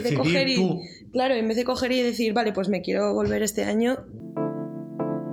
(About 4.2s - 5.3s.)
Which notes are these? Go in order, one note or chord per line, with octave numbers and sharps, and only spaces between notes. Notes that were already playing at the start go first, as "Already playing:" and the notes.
Already playing: D3 F3 A3 C4 E4
D3 F3 A3 C4 E4
D3 F3 A3 C4 E4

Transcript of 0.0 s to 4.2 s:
de coger y... tú. Claro, en vez de coger y decir, vale, pues me quiero volver este año,